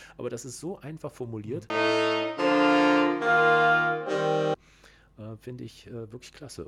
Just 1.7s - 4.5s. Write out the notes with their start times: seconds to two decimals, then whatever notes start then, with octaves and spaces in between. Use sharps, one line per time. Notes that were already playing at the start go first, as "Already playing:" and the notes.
Already playing: A2 A3 D#4
2.37 D3 F3 A#3 F4
3.19 D#3 A#3 F4
4.02 D#3 G3 C4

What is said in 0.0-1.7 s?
Aber das ist so einfach formuliert.